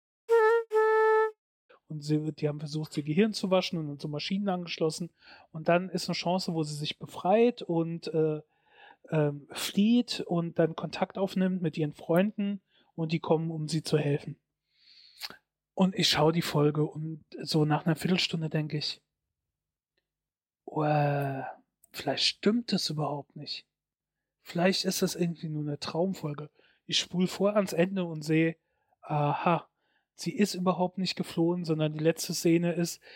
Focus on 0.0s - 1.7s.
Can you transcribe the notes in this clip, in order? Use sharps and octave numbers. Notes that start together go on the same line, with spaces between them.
A#4
A4
A#4
A4